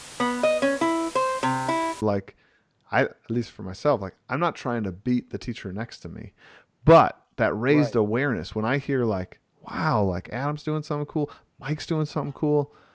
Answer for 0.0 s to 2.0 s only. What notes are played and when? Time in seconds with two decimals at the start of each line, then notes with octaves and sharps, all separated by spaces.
0.20 B3
0.43 D#5
0.62 C#4
0.81 E4
1.15 C5
1.43 C3
1.68 E4